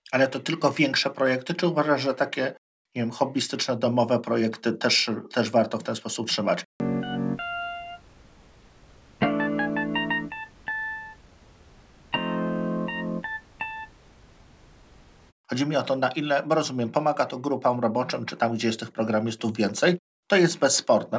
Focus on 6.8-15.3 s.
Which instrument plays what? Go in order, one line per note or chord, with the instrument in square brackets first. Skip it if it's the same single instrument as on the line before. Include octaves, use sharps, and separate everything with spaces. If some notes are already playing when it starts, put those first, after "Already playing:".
Already playing: [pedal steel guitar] C#3 F#3 A#3 D4
F#5
F5
E3 A3 D4 F5
A5
G#5
A5
A#5
A#5
A5
A5
F3 A3 C4 D#4 A#5
A#5
A5
A5